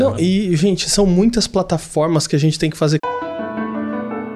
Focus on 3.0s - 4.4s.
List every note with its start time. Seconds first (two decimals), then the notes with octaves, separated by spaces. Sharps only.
3.03 B4
3.22 E4
3.39 A3
3.57 A3
3.75 D4
3.93 B3
4.11 A4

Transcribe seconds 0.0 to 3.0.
Não, né? E, gente, são muitas plataformas que a gente tem que fazer